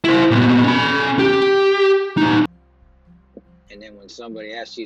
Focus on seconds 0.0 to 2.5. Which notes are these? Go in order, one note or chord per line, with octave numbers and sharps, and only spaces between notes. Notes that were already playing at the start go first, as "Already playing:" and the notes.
E4 C5
A#2 B3
C#4 B5
G4
A#2 D#4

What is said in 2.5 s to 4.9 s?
and then when somebody asks you